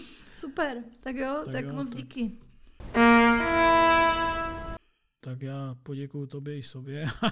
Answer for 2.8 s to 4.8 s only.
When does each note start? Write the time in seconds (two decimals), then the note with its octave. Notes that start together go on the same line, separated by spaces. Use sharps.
2.96 A#3
3.43 E4